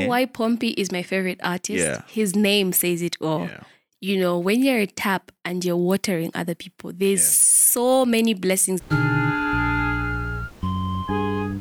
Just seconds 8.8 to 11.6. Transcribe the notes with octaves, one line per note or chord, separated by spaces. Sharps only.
B2 D3 D#3 D4 G#4 F6
A#1
F#2 C6
G2 G#4 G#5